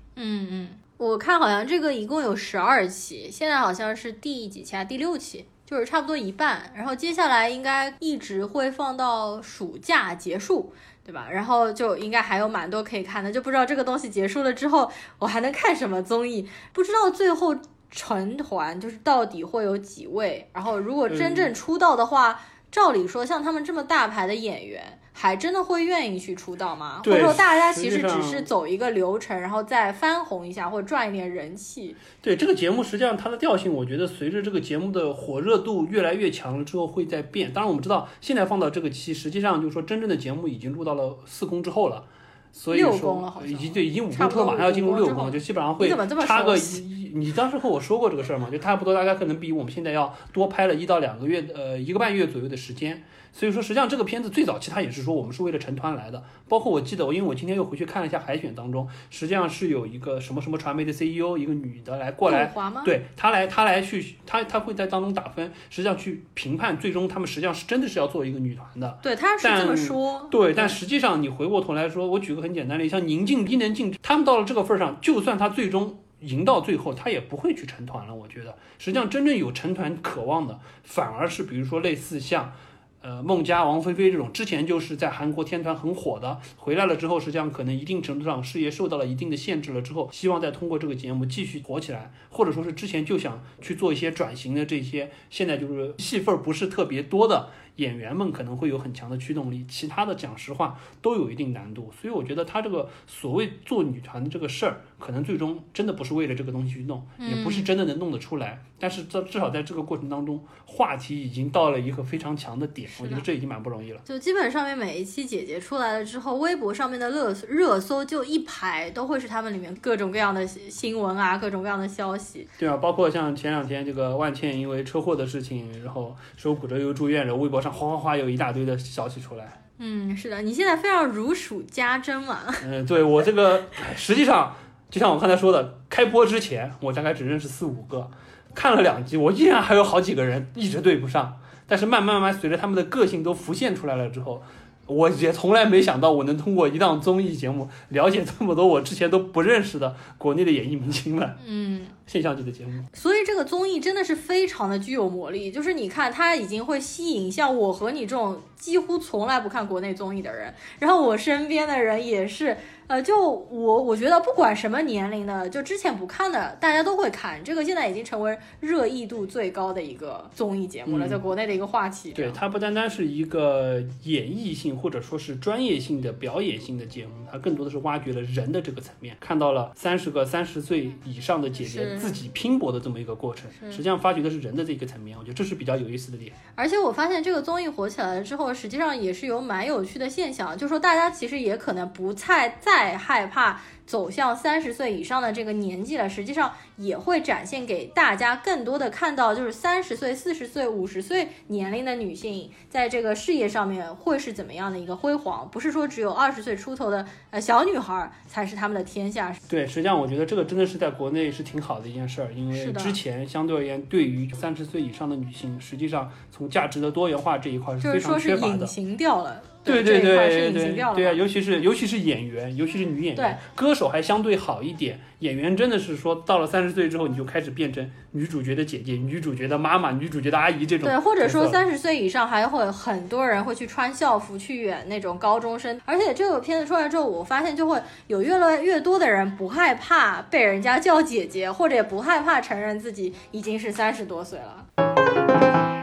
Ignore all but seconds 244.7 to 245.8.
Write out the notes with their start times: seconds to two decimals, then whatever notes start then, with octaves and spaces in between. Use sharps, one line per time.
244.78 E3 C#5
244.97 C#3 C5
245.06 B4
245.16 C#3 F4
245.29 C4
245.34 E3
245.41 C4
245.54 E3